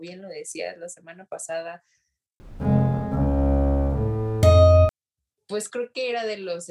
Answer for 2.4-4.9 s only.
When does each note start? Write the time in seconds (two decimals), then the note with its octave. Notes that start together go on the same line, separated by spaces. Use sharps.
2.60 F1 G#3
3.12 C#2
3.96 A2
4.43 F2 D#5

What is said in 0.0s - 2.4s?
bien lo decías la semana pasada,